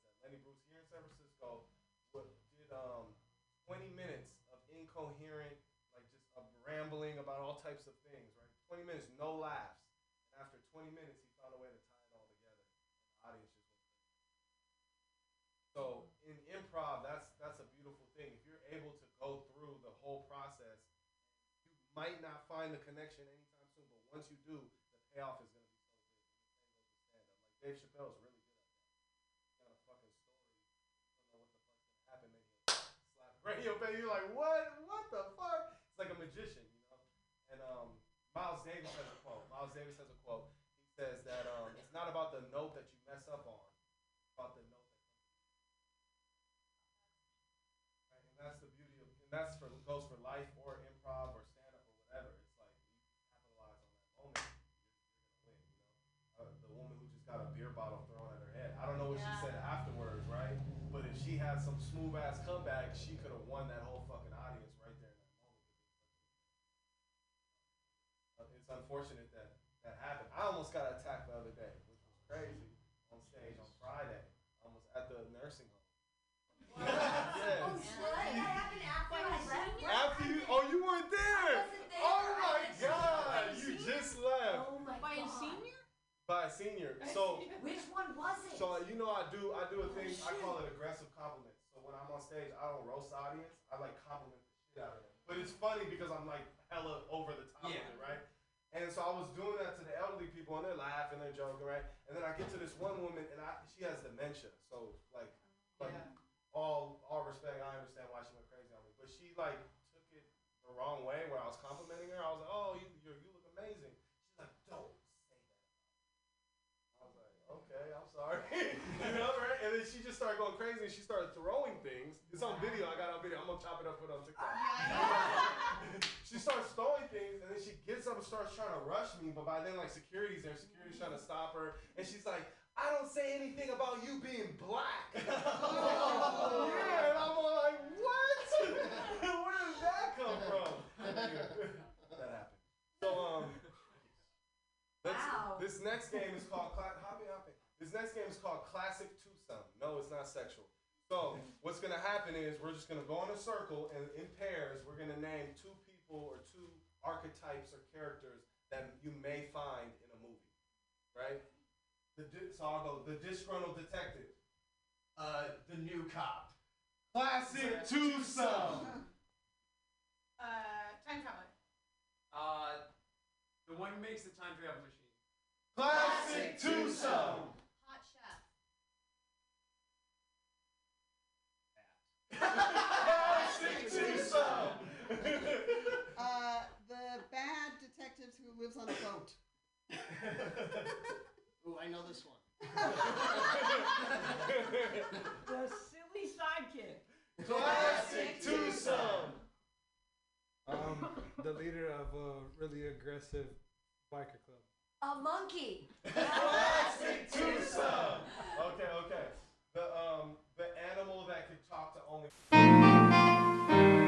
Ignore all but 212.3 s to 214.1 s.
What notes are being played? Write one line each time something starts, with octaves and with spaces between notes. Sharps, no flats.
A#2 F3 A3 D#4
G4
F4
G2 D#3 G3 D#4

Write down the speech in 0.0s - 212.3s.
that Lenny Bruce here in San Francisco did um, 20 minutes of incoherent, like just a rambling about all types of things, right? 20 minutes, no laughs. And after 20 minutes, he found a way to tie it all together. And The audience just went. So in improv, that's that's a beautiful thing. If you're able to go through the whole process, you might not find the connection anytime soon, but once you do, the payoff is going to be so big. And the same goes with stand-up. Like Dave Chappelle is really good at that. Got a fucking story. Don't know what the fuck's to happen, then he'll slap in your. You're like, what? What the fuck? It's like a magician, you know. And um, Miles Davis has a quote. Miles Davis has a quote. He says that um, it's not about the note that you mess up on, it's about the note that comes. Right? And that's the beauty of, and that's for goes for life or improv or stand got a beer bottle thrown at her head. I don't know what she said afterwards, right? But if she had some smooth ass comeback, she could have won that whole fucking audience right there in that moment. Uh, It's unfortunate that that happened. I almost got attacked the other day, which was crazy, on stage on Friday, almost at the nursing home. yes. Oh, shit. That happened after I left? After you, oh, you weren't there. wasn't there. Oh my was- God, By a you senior? just left Oh my By a senior? By a senior. So Which one was it? so you know I do I do a oh, thing I call it aggressive compliments. So when I'm on stage, I don't roast the audience. I like compliment the shit out of them. But it's funny because I'm like hella over the top Yeah. of it, right? And so I was doing that to the elderly people, and they're laughing, they're joking, right? And then I get to this one woman, and I she has dementia. So like, like all all respect, I understand why she went crazy on me, but she like took it the wrong way where I was complimenting her. I was like, oh, you you you look amazing. She's like, don't say that. I was like, okay, I'm sorry. you know, right? And then she just started going crazy and she started throwing things. It's on video. I got it on video. I'm gonna chop it up put it on TikTok. she starts throwing things and then she gets up and starts trying to rush me. But by then, like security's there. Security's trying to stop her, and she's like. I don't say anything about you being black. yeah, and I'm like, what? Where did that come from? that happened. So um, let's- Wow. this next game is called Cla- Hoppy Hoppy. This next game is called Classic Twosome. No, it's not sexual. So what's gonna happen is we're just gonna go in a circle and in pairs we're gonna name two people or two archetypes or characters that you may find in a movie, right? The di- so I'll go the disgruntled detective. Uh, the new cop. Classic twosome. Uh, time traveler. Uh, the one who makes the time travel machine. Classic twosome. Hot chef. Classic twosome. Uh, the bad detective who lives on a boat. Ooh, I know this one. The silly sidekick. Classic twosome. Um, the leader of a really aggressive biker club. A monkey. Classic twosome. Okay, okay. The um the animal that could talk to only